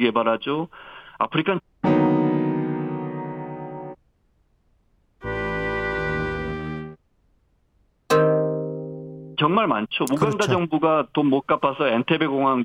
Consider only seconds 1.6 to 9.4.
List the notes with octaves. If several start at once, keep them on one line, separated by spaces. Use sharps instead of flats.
D3 D#3 F#3 A#3 B3 D#4
A1 D4 F4 G4 B4
D#2
D#3 C4 G4